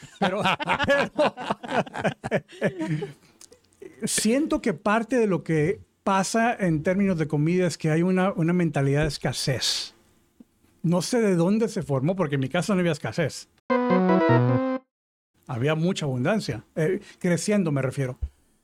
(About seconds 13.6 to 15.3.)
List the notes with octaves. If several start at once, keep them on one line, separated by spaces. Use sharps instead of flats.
B3 C5
F#3 C5
E4 B4
B4
B2 A#4
C4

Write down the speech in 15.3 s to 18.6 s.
Había mucha abundancia. Eh, creciendo me refiero.